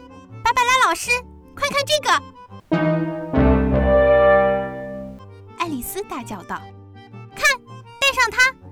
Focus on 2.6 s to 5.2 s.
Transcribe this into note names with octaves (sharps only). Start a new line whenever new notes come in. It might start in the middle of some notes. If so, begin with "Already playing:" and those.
E3 D#4
C2 C3 A3 D4
C2 G3 A#4 D5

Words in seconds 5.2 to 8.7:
爱丽丝大叫道：“看，戴上它，